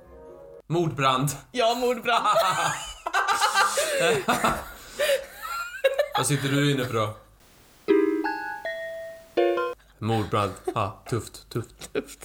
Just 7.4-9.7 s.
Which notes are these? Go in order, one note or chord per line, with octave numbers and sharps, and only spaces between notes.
D#4 E4 G4 G#4
G#5 A5 F#6 G#6
E5 A#6
F4 A#4 B4 C#5 F5
B4 C6 F6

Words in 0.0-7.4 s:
Mordbrand. Ja, mordbrand. Vad sitter du inne för då?